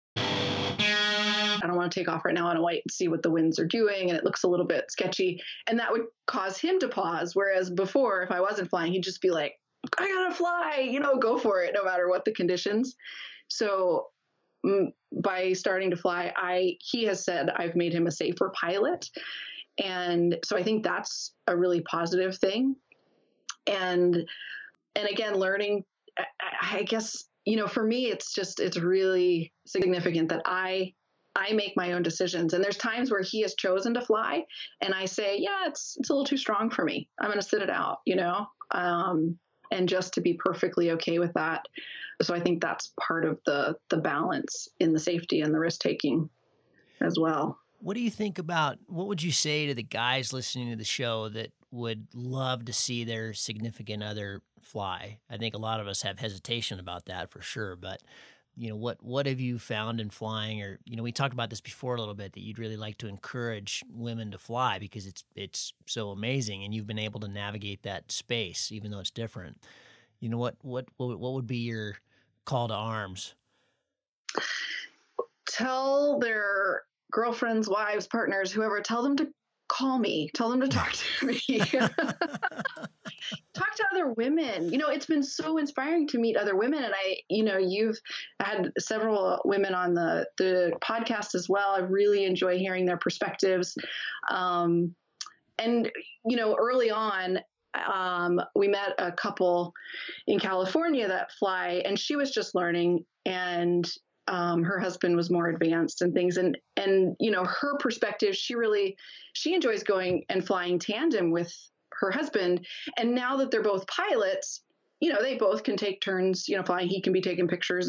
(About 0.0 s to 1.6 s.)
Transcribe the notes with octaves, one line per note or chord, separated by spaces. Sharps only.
B1 G2
G#3